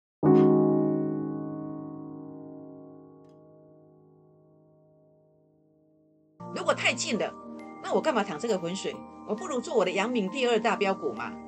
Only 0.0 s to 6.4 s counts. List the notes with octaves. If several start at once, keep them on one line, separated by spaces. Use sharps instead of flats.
D#3 G#3 C#4 F#4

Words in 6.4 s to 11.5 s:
如果太近了，那我干嘛淌这个浑水？我不如做我的阳明第二大标股嘛，